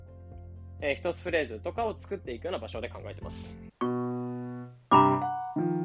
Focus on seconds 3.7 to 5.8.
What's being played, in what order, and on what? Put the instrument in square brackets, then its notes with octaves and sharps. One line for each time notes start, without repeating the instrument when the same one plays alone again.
[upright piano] B2 [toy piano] C#6
[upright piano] G2 C3 G3 [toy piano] A#5 B5 D6
[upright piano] F#5
D#3 F3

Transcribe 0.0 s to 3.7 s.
えー、一つフレーズとかを作っていくような場所で考えてます。